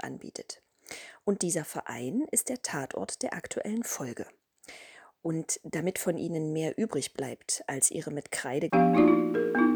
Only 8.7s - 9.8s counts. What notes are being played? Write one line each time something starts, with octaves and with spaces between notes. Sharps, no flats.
F3 B3 D4 G4 F5
A#3 D#4 F4 F#4 D5
E4
G#4 A#4
B3 D#4 E4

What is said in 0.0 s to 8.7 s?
anbietet. Und dieser Verein ist der Tatort der aktuellen Folge. Und damit von ihnen mehr übrig bleibt als ihre mit Kreide